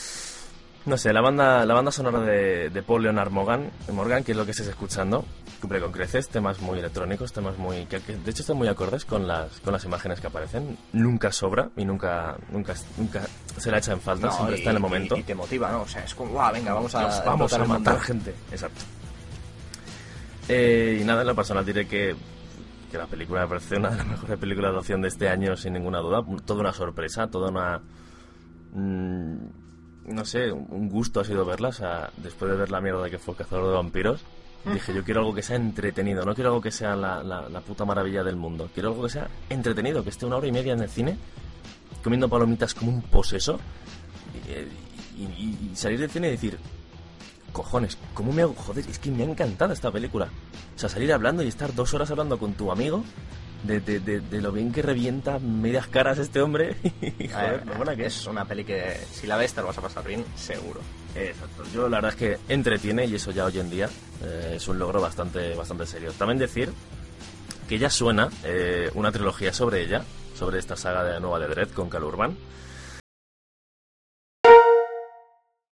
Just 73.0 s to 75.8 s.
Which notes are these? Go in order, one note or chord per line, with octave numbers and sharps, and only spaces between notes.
A#4 F5 F#5 A#5